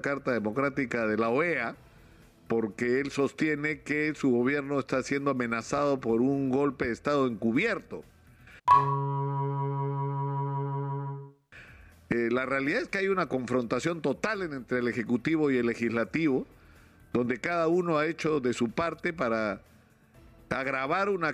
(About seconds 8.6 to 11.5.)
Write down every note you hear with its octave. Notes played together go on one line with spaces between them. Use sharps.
C#3 B5 C#6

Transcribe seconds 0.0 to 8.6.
Carta Democrática de la OEA, porque él sostiene que su gobierno está siendo amenazado por un golpe de Estado encubierto.